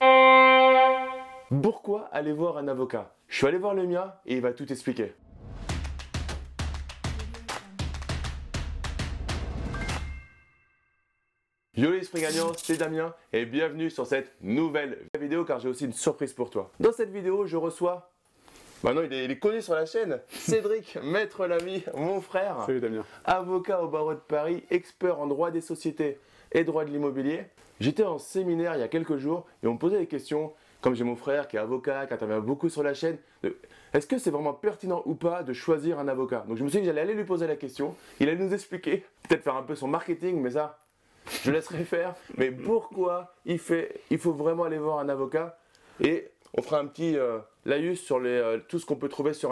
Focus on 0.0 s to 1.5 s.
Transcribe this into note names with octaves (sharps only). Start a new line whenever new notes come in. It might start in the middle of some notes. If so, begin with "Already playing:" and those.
C4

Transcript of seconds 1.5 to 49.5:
Pourquoi aller voir un avocat? Je suis allé voir le mien et il va tout expliquer. Yo les esprits gagnants, c'est Damien et bienvenue sur cette nouvelle vidéo car j'ai aussi une surprise pour toi. Dans cette vidéo, je reçois Maintenant, il est, il est connu sur la chaîne. Cédric, maître l'ami, mon frère. Salut Damien. Avocat au barreau de Paris, expert en droit des sociétés et droit de l'immobilier. J'étais en séminaire il y a quelques jours et on me posait des questions. Comme j'ai mon frère qui est avocat, qui intervient beaucoup sur la chaîne, est-ce que c'est vraiment pertinent ou pas de choisir un avocat? Donc je me suis dit que j'allais aller lui poser la question. Il allait nous expliquer, peut-être faire un peu son marketing, mais ça, je laisserai faire. Mais pourquoi il, fait, il faut vraiment aller voir un avocat? Et on fera un petit euh, laïus sur euh, tout ce qu'on peut trouver sur